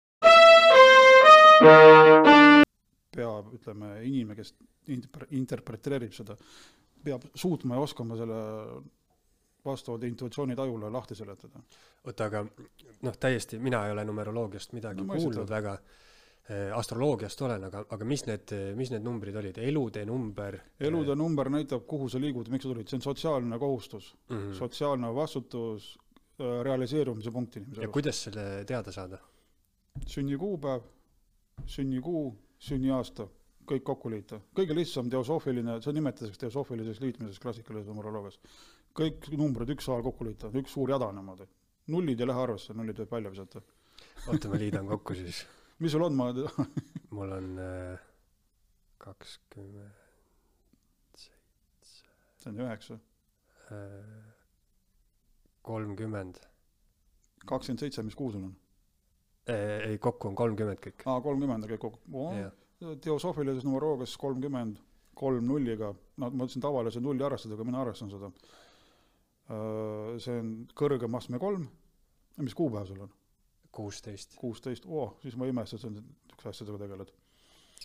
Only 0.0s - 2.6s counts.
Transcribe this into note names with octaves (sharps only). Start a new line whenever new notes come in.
E5
C5
D#5
D#3
D4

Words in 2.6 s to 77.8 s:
peab, ütleme, inimene, kes interpreteerib seda, peab suutma ja oskama selle vastavalt intuitsioonitajule lahti seletada. oota, aga noh, täiesti, mina ei ole numeroloogiast midagi no, kuulnud esitad. väga äh,, astroloogiast olen, aga, aga mis need, mis need numbrid olid, elude number? elude äh... number näitab, kuhu sa liigud, miks sa tulid, see on sotsiaalne kohustus mm, -hmm. sotsiaalne vastutus äh,, realiseerumise punkt inimese elus. ja kuidas selle teada saada? sünnikuupäev, sünnikuu, sünniaasta kõik kokku liita. kõige lihtsam teosoofiline, seda nimetatakse teosoofiliseks liitmiseks klassikalises numeroloogias. kõik numbrid ükshaaval kokku liita, üks suur jada niimoodi. nullid ei lähe arvesse, nullid võib välja visata. oota, ma liidan kokku siis. mis sul on, ma mul on äh, kakskümmend seitse. see on üheksa. Äh, kolmkümmend. kakskümmend seitse, mis kuu sul on? ei, kokku on kolmkümmend kõik. aa, kolmkümmend on kõik kokku teosoofilises numeroloogias kolmkümmend kolm nulliga, no ma ütlesin tavalise nulli arvestada, aga mina arvestan seda. Äh, see on kõrgem astme kolm, mis kuupäev sul on? kuusteist. kuusteist, oo, siis ma ei imesta, et niisuguse asjadega tegeled